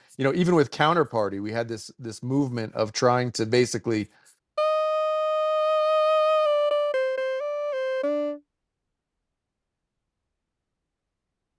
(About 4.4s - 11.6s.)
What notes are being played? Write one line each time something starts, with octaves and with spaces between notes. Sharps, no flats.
D#5
D5
D5
C5
C5
D5
C5
D4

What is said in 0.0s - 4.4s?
you know, even with counterparty, we had this this movement of trying to basically